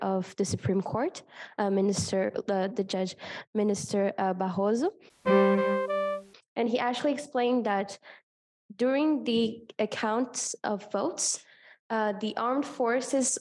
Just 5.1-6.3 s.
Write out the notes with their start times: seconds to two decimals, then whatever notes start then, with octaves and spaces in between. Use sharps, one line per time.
5.26 G3 C5
5.57 C5
5.88 D5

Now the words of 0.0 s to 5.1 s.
of the Supreme Court, uh, Minister the the judge, Minister uh, Barroso,